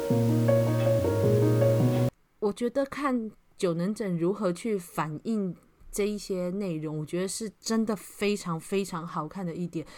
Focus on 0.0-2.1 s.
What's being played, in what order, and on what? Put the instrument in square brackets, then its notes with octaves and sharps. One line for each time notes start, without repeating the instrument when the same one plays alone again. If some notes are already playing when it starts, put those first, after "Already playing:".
Already playing: [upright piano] D#4 A#4 C#5
[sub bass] A#2 [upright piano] A#3
[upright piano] D#4
C#5
D#4
C#5
[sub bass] F#2
[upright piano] A#4
[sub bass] G#2
[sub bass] A#2 [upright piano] G#3
[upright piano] D#4
C#5
[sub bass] B2 [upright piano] B3